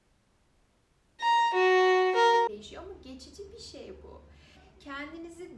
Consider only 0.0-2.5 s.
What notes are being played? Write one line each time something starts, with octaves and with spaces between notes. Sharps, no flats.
A#5
F#4
A#4